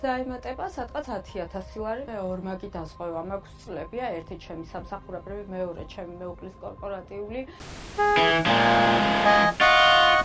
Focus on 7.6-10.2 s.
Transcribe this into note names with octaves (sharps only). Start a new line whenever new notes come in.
G#4
E3
A#2 F3 G#3
D#5 G#5
F4 D#5 F#5 C#6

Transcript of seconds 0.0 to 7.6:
დაემატება სადღაც 10000 ლარი. მე ორმაგი დაზღვევა მაქვს წლებია, ერთი ჩემი სამსახურებრივი, მეორე ჩემი მეუღლის კორპორატიული